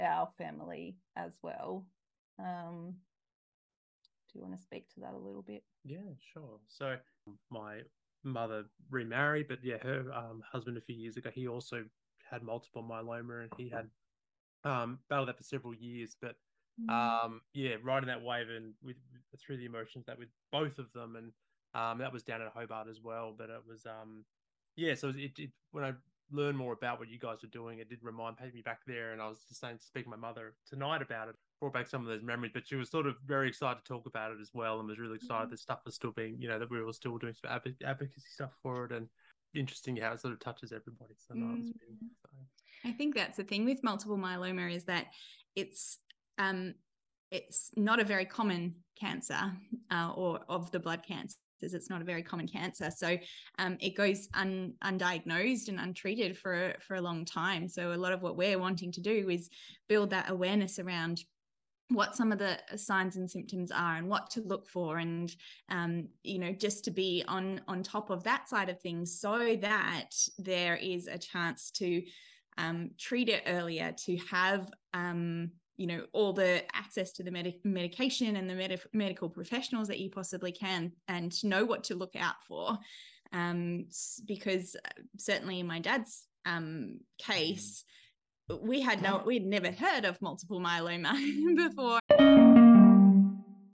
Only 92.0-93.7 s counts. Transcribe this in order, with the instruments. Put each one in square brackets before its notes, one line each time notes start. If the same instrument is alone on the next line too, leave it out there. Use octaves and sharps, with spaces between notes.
[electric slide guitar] D5
C#4 D#5
A#3
A#3
G3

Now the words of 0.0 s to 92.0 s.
our family as well. Um, do you want to speak to that a little bit? Yeah, sure. So my mother remarried, but yeah, her um, husband a few years ago, he also had multiple myeloma and he had um, battled that for several years. But mm. um, yeah, riding that wave and with, with, through the emotions that with both of them, and um, that was down at Hobart as well. But it was um, yeah, so it, it when I learned more about what you guys were doing, it did remind me back there, and I was just saying to speak to my mother tonight about it brought back some of those memories. But she was sort of very excited to talk about it as well, and was really excited mm-hmm. that stuff was still being, you know, that we were still doing some advocacy stuff for it, and interesting how it sort of touches everybody. So, mm. so. I think that's the thing with multiple myeloma is that it's um it's not a very common cancer uh, or of the blood cancers. It's not a very common cancer, so um, it goes un, undiagnosed and untreated for for a long time. So a lot of what we're wanting to do is build that awareness around what some of the signs and symptoms are and what to look for and um, you know just to be on on top of that side of things so that there is a chance to um, treat it earlier to have um, you know all the access to the med- medication and the med- medical professionals that you possibly can and to know what to look out for um, because uh, certainly in my dad's um, case we had no we had never heard of multiple myeloma before